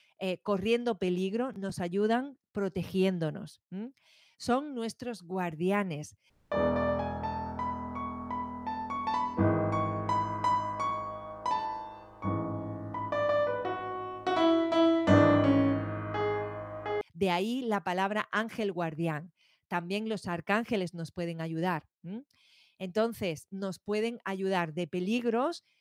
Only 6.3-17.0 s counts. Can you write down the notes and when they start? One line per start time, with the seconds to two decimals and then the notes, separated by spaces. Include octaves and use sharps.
6.52 E1 E2 B2 D5
6.76 D5
6.99 G#5
7.23 A5
7.59 B5
7.95 C#6
8.31 B5
8.67 A5
8.90 C#6
9.07 A5
9.14 B5
9.37 G#1 G#2 E3
9.72 C#6
10.09 B5
10.44 B5
10.80 C#6
11.46 B5
11.51 A5
12.22 A1 G#2 E3 C#6
12.94 B5
13.12 D5
13.29 D5
13.47 B4
13.65 F#4
14.27 F#4
14.36 E4
14.72 E4
15.07 G#1 G#2 E3 D4
15.44 C#4
16.14 G#4
16.86 G#4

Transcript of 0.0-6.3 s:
eh, corriendo peligro, nos ayudan protegiéndonos. Son nuestros guardianes.